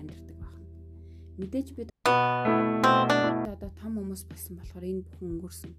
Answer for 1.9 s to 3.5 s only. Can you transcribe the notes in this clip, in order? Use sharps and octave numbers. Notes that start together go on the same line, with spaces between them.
B2 B3
A3 E4
B2 C4
D4
A3 E4